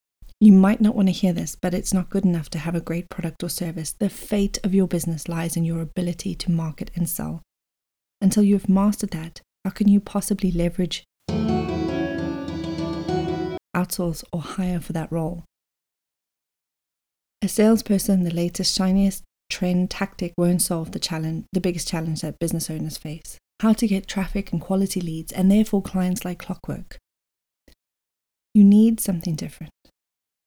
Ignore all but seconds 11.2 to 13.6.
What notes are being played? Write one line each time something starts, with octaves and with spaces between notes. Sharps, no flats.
A3
F#4
E4
C#4
D4
E4
E4
D4
E4
F#4
E4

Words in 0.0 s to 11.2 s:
You might not want to hear this, but it's not good enough to have a great product or service. The fate of your business lies in your ability to market and sell. Until you've mastered that, how can you possibly leverage,